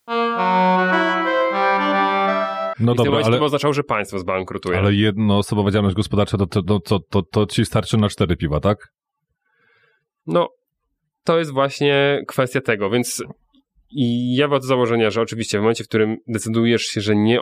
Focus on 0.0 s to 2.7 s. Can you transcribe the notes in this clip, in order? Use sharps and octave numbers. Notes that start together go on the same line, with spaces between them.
A#3
F#3
F#4
E4
C5
G3
D4
G3
E5